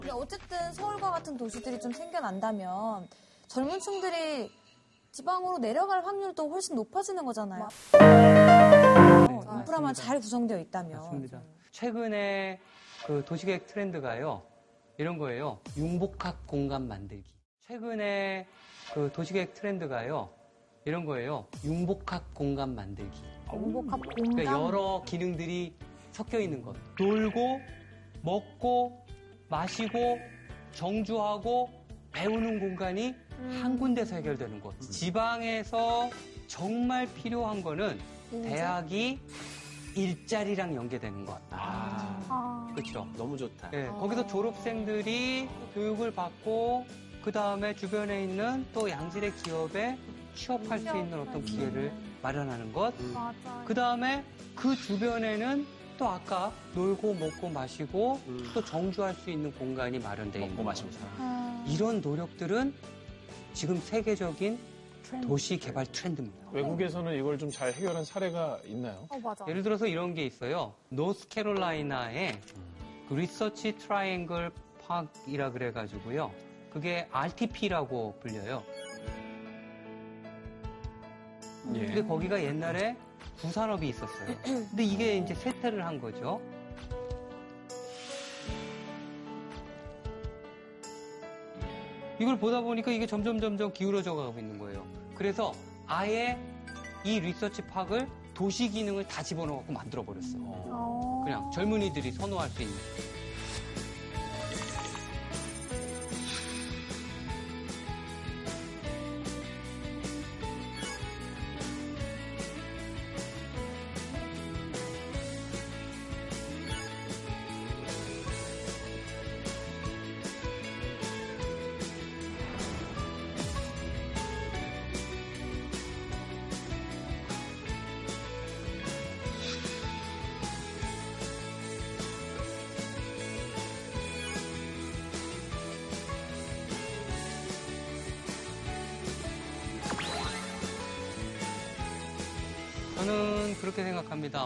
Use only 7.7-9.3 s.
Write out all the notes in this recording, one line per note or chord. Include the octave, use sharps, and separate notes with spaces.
D5
G#2 D#3 D#5
F5
D#5
D#5
F5
D#5
D5
C5
G2 D3 F3 C5
C5